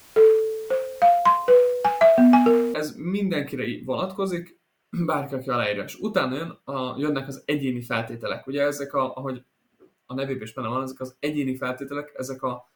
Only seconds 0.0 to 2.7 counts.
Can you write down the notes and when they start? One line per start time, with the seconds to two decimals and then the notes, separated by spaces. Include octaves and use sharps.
0.16 A4
0.70 C5
1.02 F5
1.25 C6
1.48 B4
1.85 G#5
2.01 E5
2.18 B3
2.33 G#5
2.46 A#4